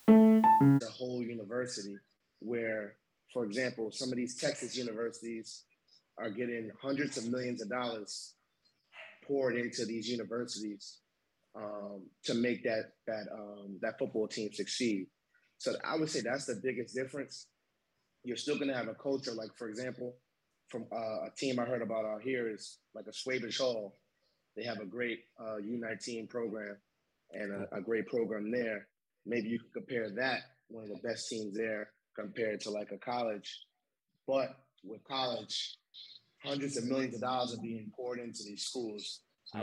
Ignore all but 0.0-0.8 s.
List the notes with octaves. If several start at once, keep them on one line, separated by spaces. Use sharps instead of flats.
A3
A5
C#3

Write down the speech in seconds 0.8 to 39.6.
a whole university where for example, some of these Texas universities are getting hundreds of millions of dollars poured into these universities um, to make that that um, that football team succeed. So I would say that's the biggest difference. You're still going to have a culture, like for example, from uh, a team I heard about out here is like a Schwäbisch Hall. They have a great uh, U19 program and a, a great program there. Maybe you could compare that one of the best teams there compared to like a college. But with college, hundreds of millions of dollars are being poured into these schools. I